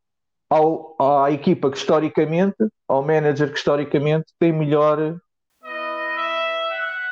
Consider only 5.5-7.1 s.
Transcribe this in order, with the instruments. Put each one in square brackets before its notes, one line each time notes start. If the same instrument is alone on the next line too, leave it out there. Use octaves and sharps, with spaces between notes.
[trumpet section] B3 E4 D#5
E5
F#5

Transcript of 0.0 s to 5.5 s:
ao, à equipa que historicamente, ao manager que historicamente tem melhor